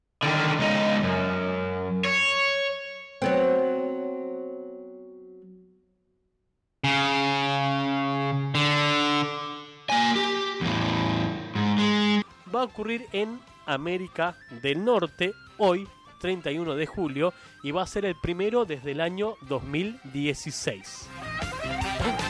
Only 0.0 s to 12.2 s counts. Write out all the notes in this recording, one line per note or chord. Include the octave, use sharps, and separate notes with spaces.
D3 D#3
C#2 D#4
F#2
C#5
F#3 B3 C4
C#3
D3
A#3 G#5
G4
E2 A2
G#2
G#3